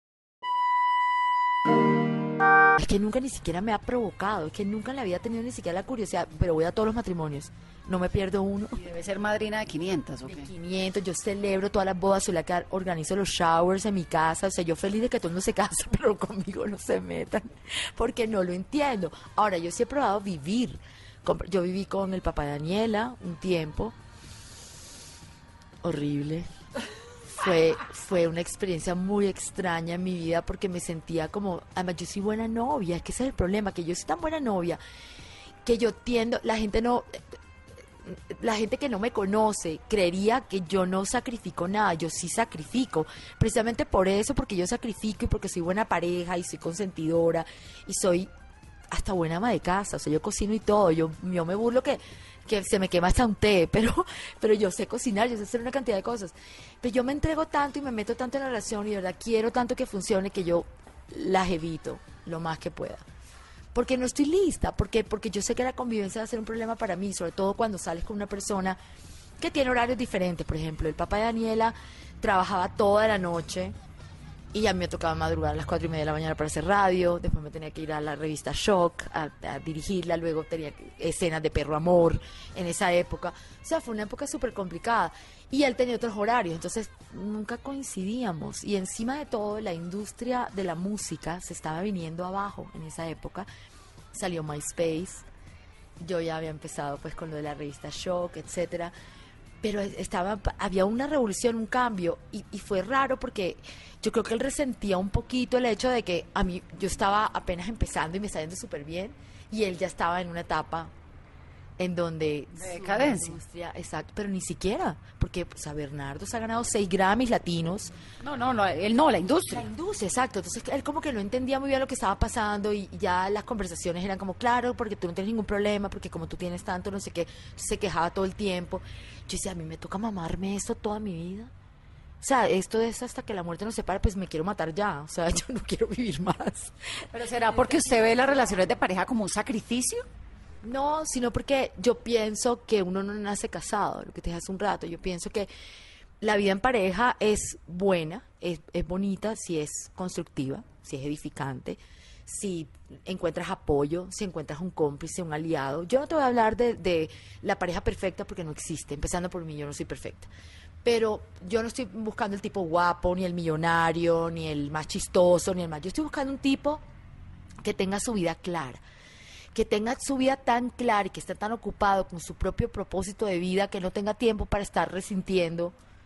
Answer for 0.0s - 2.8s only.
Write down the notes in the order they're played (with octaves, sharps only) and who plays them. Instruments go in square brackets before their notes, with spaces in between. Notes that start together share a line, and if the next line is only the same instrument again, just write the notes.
[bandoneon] B5
[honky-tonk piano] D#3 G3 A#3
[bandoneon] A#4 [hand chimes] G5 D6 G6